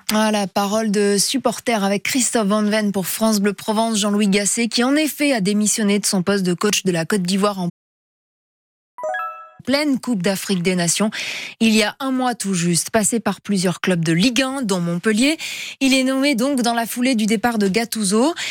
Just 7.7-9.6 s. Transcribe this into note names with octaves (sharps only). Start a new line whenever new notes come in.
B5
D#5
F#5
G#6
E6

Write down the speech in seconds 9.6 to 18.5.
pleine Coupe d'Afrique des Nations. Il y a un mois tout juste, passé par plusieurs clubs de Ligue 1, dont Montpellier. Il est nommé donc dans la foulée du départ de Gattuso.